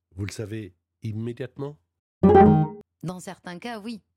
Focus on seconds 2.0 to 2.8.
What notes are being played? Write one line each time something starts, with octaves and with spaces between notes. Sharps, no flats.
G3
G#4
G4
G#3
D#3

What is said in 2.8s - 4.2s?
Dans certains cas, oui.